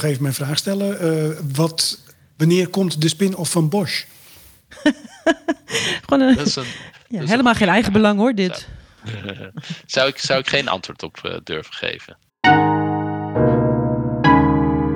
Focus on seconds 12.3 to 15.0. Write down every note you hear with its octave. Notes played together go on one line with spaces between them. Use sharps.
G#2 D#3 G#3 F#5 A#5
C#2 B2 A#3 D#4
D#2 C#3 G#3 C#4 G#5 B5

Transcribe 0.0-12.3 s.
even mijn vraag stellen. Uh, wat, wanneer komt de spin-off van Bosch? Gewoon een, een ja, helemaal geen eigen belang hoor, dit. Zou, ik, zou ik geen antwoord op durven geven.